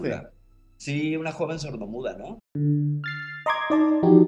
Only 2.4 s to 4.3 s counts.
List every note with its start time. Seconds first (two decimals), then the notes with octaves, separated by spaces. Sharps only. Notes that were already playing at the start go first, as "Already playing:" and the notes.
2.55 D3
3.04 F6 A6 C7
3.46 D#5 A#5 C6 D6 G#6
3.70 D#4 D5 A5
4.03 E3 F3 D#4 F#4 G4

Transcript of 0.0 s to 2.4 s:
película. Sí, una joven sordomuda, ¿no?